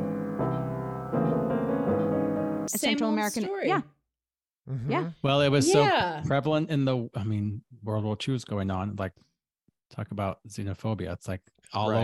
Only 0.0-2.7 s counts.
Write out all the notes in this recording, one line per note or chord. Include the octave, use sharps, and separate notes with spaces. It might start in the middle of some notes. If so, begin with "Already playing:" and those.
Already playing: G#1 G#2 E3 B3 C#4
C2 C3 E3
D2 C#3 E3 A#3 C4
A3 B3
A#3 C4
B3 C#4
G#1 G#2 E3 B3 C#4
C#4 D#4
C#4 D#4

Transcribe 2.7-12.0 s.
Central old American? story. Yeah, Mhm. yeah. Well, it was Yeah. so prevalent in the, I mean, World War II is going on. Like, talk about xenophobia. It's like all Right.